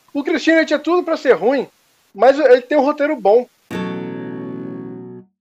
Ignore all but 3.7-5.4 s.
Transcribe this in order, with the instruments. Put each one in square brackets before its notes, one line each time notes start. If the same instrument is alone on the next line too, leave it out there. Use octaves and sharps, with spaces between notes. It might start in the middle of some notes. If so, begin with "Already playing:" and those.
[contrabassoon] A1 [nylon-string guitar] B2 F#3 A4